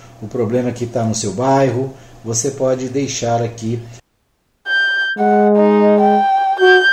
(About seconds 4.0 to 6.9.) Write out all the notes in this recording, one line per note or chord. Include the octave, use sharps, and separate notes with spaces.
G6
G#3 F#5
D#4
G5
F#4 G6